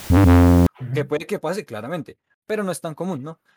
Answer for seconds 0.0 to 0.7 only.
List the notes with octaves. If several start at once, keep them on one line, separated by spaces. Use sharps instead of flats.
F2
G2
F2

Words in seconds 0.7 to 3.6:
ujú. Que puede que pase, claramente, pero no es tan común, ¿no?